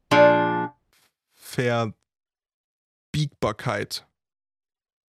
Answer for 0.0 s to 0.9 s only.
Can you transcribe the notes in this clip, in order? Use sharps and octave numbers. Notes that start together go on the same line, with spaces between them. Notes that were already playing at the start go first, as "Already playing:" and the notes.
A#2 F3 D4 G#4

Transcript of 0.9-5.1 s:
Verbiegbarkeit.